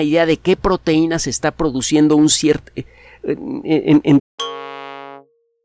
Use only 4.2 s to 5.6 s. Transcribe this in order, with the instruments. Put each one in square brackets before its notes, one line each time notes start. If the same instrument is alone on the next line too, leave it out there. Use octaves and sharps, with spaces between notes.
[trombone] C#3 [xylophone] A#4 C#6